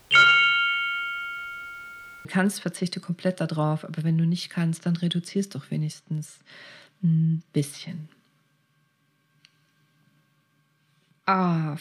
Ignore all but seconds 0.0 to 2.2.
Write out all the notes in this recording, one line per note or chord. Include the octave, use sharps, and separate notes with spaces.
F6 C#7 F7 G7